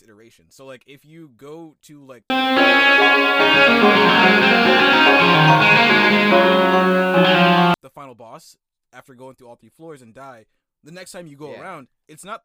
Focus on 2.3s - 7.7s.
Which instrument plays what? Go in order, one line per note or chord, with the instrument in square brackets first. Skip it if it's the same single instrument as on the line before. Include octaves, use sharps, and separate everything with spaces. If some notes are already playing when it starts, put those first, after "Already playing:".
Already playing: [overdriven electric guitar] C4
[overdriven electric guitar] C#4 [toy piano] F4 A#4 D#5 G#5
[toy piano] G#4 D#5 F#5 C6
[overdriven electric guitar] D#4 [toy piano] G#4 D#5 G#5
[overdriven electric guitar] C#4
A#3
[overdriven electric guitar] G#3 [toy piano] C#4 G#4 D#5 F#5 C6
[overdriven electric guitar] F#3
F3
F#3
A#3
[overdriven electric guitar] G#3 [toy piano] F#4 C5 F#5
[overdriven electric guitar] C4
A#3
[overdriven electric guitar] C4 [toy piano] D#4 F#4 C5
[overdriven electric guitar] C#4
D#4
[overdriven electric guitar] C#4 [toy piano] G#4 D#5 F#5 C6
[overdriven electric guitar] F3
D#3
[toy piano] C5 F5 A#5 C#6
[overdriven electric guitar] G#3
A#3
[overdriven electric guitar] G#3 [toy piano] D#4 F#4 C5
[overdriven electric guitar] G#3
[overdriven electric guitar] F#3 [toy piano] C#4 F4 G#4 C#5 F5
[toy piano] F#4 C#5 F#5 C#6
[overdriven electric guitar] F3 [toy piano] D#4 F#4 C#5 G#5
[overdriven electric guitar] F#3
F3
[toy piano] F#5 C#6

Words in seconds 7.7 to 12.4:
the final boss after going through all three floors and die, the next time you go Yeah. around, it's not